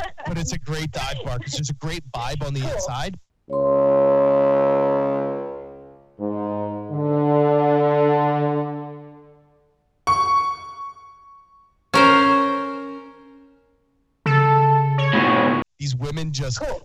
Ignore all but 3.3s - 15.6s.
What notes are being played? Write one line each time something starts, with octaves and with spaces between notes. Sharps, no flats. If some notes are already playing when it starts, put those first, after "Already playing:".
C#2 C#5 C6
G#2
D3
C#6
C#4 A#4 C5
C#3 A4
C#5
G#2 B2